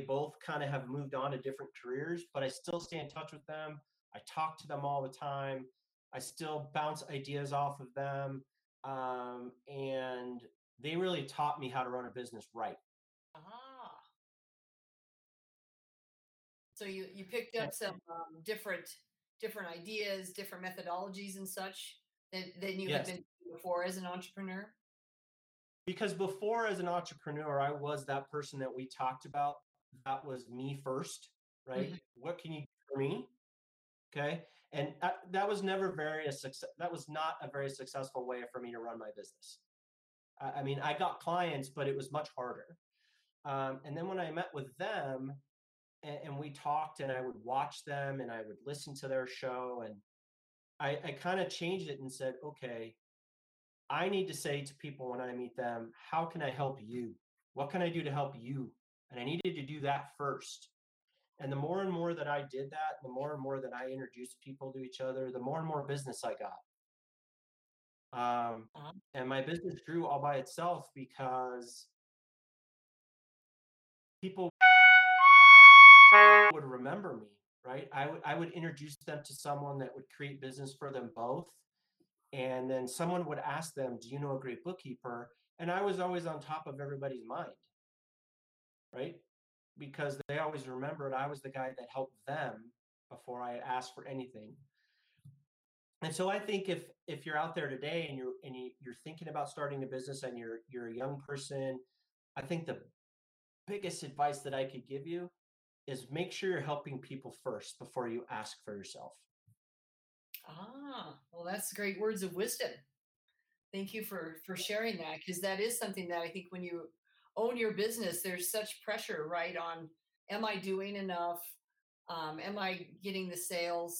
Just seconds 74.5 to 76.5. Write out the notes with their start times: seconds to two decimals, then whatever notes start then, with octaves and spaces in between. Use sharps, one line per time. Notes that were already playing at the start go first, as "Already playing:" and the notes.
74.62 F#5
75.21 C#6
76.12 G#3